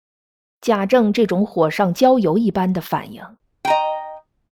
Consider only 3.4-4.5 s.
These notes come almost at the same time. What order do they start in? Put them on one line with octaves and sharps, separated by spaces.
G5 A#5 D#5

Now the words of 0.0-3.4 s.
贾政这种火上浇油一般的反应，